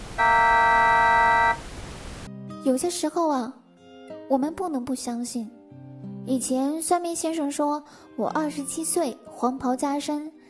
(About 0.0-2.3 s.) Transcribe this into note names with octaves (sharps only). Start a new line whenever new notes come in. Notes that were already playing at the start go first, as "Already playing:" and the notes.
A#3 E5 G5